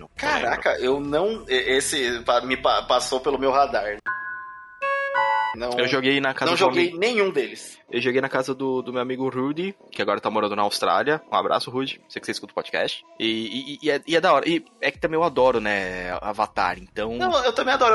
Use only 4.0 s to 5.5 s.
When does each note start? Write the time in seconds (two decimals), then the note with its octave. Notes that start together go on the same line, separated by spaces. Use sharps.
4.06 C6 F#6 G#6
4.82 C#5 E7
5.15 A5 B5 C6 F#6